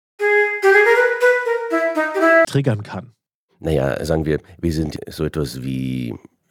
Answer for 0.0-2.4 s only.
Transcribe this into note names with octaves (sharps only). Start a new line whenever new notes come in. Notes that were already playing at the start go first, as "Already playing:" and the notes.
G#4
G4
G#4
A#4
B4
B4
A#4
E4
D#4
G4
E4